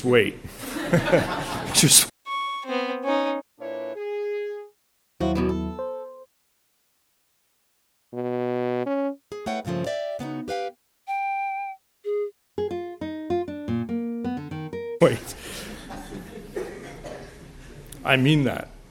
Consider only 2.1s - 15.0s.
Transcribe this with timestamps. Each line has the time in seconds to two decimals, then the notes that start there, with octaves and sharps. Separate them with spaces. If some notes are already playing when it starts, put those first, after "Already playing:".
2.27 C#6
2.66 B3 C4
3.03 C#4 D#4
3.59 A#2 D4 E4 B4 C#5
3.96 G#4
5.20 D#2 F3 F#3 E4 F#4
5.35 F#2 B2 E3
5.49 A4
5.79 C5
8.13 B2
8.86 C#4
9.32 G#4
9.46 A3 E4 B4 C#5 F#5 G5
9.65 G2 A#2 C#3 F3 A3
9.86 G4 D5 E5 G5
10.19 C#3 B3 D#4 F#4
10.48 G4 B4 F5 G5
11.07 G5
12.05 G#4
12.58 G#4
12.71 F4
13.01 D#4
13.30 F4
13.48 D4
13.68 A#2
13.89 A#3
14.24 B3
14.37 D3
14.51 D#3
14.73 A#4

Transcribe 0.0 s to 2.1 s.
wait. Just